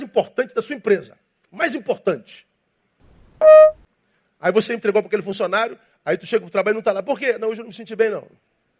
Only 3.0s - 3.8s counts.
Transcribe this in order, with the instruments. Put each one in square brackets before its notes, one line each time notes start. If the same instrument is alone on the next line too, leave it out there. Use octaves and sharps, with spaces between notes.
[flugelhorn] D#5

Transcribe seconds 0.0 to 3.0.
importante da sua empresa. Mais importante.